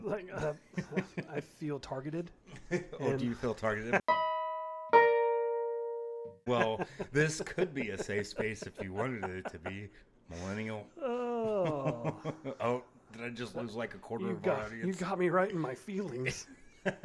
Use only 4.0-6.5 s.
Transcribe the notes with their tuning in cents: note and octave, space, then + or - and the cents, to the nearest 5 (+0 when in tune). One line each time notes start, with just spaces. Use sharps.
D#5 +35 B5 +0
A#4 +5 D5 +0 A#5 +0